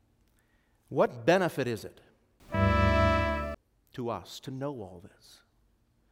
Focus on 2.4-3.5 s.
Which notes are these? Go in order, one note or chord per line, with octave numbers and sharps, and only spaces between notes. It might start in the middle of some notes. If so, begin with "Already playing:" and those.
D2 G2 E4 D5 E5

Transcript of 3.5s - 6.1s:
to us to know all this?